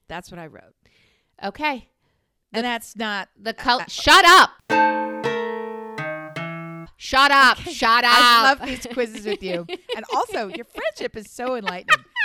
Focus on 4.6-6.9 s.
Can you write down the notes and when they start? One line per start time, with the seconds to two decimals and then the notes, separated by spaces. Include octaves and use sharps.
4.70 A3 D#4 C5 A5
5.24 A3 A#4
5.98 D#3
6.36 E3